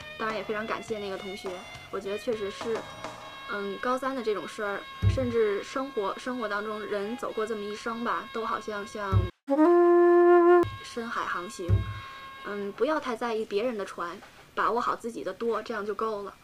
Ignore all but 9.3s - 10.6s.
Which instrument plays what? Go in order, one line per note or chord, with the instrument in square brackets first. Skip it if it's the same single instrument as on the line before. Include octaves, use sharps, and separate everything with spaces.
[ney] C#4
D#4
F4